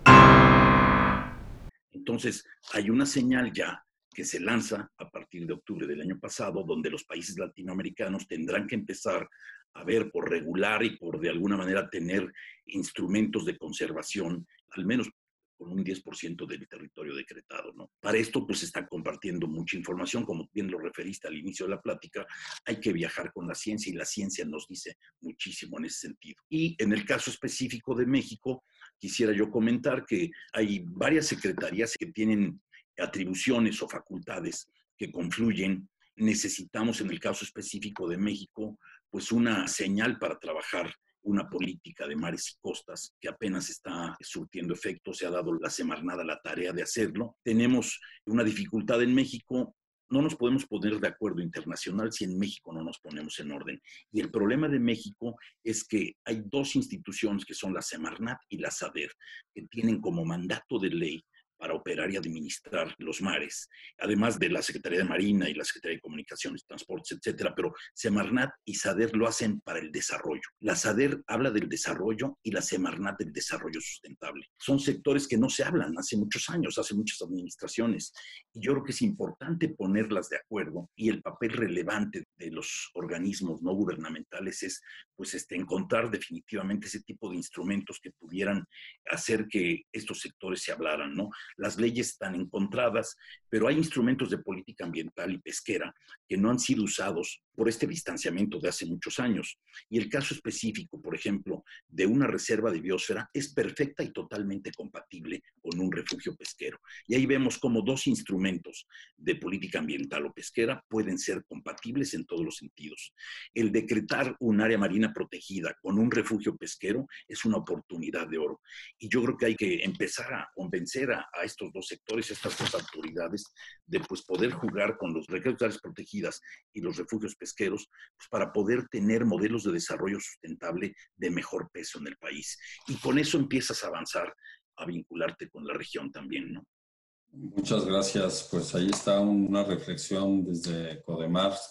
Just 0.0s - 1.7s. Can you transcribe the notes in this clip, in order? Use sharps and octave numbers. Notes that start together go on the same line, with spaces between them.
G1 C2 C3 C6 F6 E7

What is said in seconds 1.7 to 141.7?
Entonces, hay una señal ya que se lanza a partir de octubre del año pasado, donde los países latinoamericanos tendrán que empezar a ver por regular y por de alguna manera tener instrumentos de conservación, al menos con un 10% del territorio decretado. ¿no? Para esto, pues se está compartiendo mucha información, como bien lo referiste al inicio de la plática, hay que viajar con la ciencia y la ciencia nos dice muchísimo en ese sentido. Y en el caso específico de México, quisiera yo comentar que hay varias secretarías que tienen atribuciones o facultades que confluyen necesitamos en el caso específico de México, pues una señal para trabajar una política de mares y costas que apenas está surtiendo efecto, se ha dado la semanada la tarea de hacerlo. Tenemos una dificultad en México, no nos podemos poner de acuerdo internacional si en México no nos ponemos en orden. Y el problema de México es que hay dos instituciones que son la Semarnat y la SADER, que tienen como mandato de ley para operar y administrar los mares, además de la Secretaría de Marina y la Secretaría de Comunicaciones, Transportes, etcétera, pero Semarnat y SADER lo hacen para el desarrollo. La SADER habla del desarrollo y la Semarnat del desarrollo sustentable. Son sectores que no se hablan hace muchos años, hace muchas administraciones, y yo creo que es importante ponerlas de acuerdo y el papel relevante de los organismos no gubernamentales es pues este encontrar definitivamente ese tipo de instrumentos que pudieran hacer que estos sectores se hablaran, ¿no? Las leyes están encontradas, pero hay instrumentos de política ambiental y pesquera que no han sido usados por este distanciamiento de hace muchos años. Y el caso específico, por ejemplo, de una reserva de biosfera es perfecta y totalmente compatible con un refugio pesquero. Y ahí vemos cómo dos instrumentos de política ambiental o pesquera pueden ser compatibles en todos los sentidos. El decretar un área marina protegida con un refugio pesquero es una oportunidad de oro. Y yo creo que hay que empezar a convencer a, estos dos sectores, estas dos autoridades, de pues, poder jugar con los áreas protegidas y los refugios pesqueros, pues para poder tener modelos de desarrollo sustentable de mejor peso en el país. Y con eso empiezas a avanzar, a vincularte con la región también, ¿no? Muchas gracias. Pues ahí está una reflexión desde Codemar